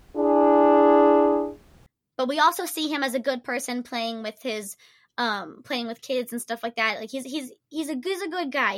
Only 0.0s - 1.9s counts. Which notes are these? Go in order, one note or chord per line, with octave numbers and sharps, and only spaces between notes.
D4 E4 G#4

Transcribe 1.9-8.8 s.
But we also see him as a good person playing with his um playing with kids and stuff like that. Like he's he's he's a he's a good guy.